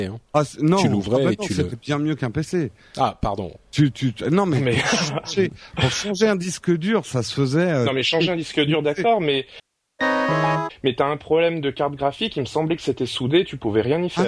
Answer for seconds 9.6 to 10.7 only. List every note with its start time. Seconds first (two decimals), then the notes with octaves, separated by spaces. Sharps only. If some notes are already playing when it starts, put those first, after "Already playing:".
10.01 C4 D#4 B4 C#5 D#5 A#6
10.29 D#3 E4 G#4 C5 B5
10.44 G#5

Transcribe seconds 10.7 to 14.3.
mais t'as un problème de carte graphique. Il me semblait que c'était soudé, tu pouvais rien y faire.